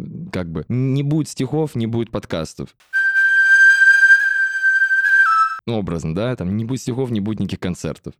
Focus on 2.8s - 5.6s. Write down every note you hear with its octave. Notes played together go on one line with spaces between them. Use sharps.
G6
G6
G#6
G6
G#6
G6
E6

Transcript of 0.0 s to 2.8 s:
как бы, не будет стихов, не будет подкастов.